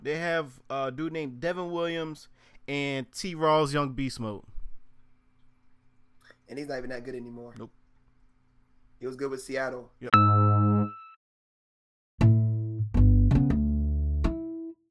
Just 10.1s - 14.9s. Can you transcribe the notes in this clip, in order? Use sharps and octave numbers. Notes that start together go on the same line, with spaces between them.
G#2 E6
A2 E4
G1 B3
C#3 B3
D2
E4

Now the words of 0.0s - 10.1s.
They have a dude named Devin Williams and T. Rawls Young Beast Mode. and he's not even that good anymore. Nope. He was good with Seattle, Yep.